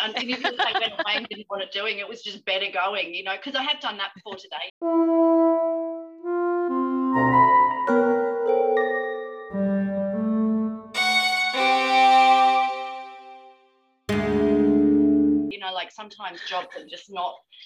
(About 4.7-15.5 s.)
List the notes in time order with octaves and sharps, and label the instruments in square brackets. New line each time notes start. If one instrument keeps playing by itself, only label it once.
[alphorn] E4
[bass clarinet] F4
C4
[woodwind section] D2 B2 A#5
B5
[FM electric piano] A#5
[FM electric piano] B3 A#4 C#5 [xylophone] G5 F6 F#6
[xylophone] A4 C5 G5
[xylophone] D6 A6 [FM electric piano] A#6
[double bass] G3
A3
[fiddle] F#5 C#6
C4 G4
[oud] D2 G#3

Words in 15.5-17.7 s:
You know, like sometimes jobs are just not,